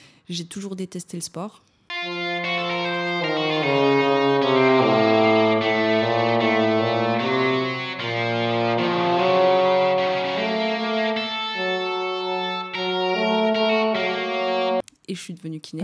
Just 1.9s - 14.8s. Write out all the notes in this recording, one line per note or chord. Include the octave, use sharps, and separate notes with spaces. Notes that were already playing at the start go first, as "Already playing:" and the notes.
Already playing: F4
F3
F#4
A4
A#4
C5
D#3 A#4
F#4
F4
C#3 D#4
C#3
C3 C#4
C4
A#3
A2
A2 A3
A#2
A2 A3
A#2
C3 F#3
A#2 F3
D#3 F3
C#3
C3
C#3 F#3
C#3
D#3
C#3
C#3
A3 A#3
A3
A4
F#3
F#3 A#4
A3
A3 A#4
F#4
F#3 A#3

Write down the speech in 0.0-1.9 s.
j'ai toujours détesté le sport